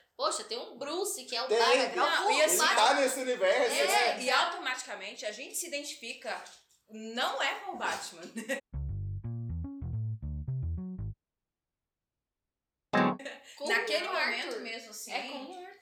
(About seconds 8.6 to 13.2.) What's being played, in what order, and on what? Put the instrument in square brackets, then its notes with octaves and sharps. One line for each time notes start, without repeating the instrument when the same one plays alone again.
[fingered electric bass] C#2
G1
A#2
E2
C#4
E1
A2
D2
C3
E2
F#3
G#1
[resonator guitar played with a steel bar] A2 D3 [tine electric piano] F#3 B3 [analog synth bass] G#3 [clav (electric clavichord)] C4 D#5 G#5